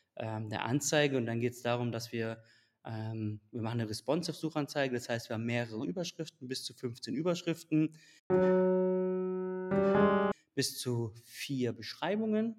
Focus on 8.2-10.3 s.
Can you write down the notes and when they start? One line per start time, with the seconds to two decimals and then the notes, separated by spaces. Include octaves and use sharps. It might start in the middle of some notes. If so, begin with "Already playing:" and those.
8.30 F#3
9.71 G3
9.95 G#3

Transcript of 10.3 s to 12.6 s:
bis zu vier Beschreibungen.